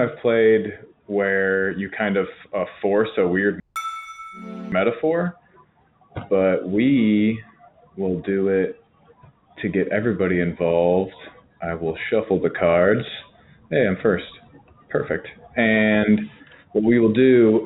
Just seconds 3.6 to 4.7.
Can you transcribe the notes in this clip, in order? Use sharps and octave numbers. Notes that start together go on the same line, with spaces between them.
E6 C#7
F#3 A3 C4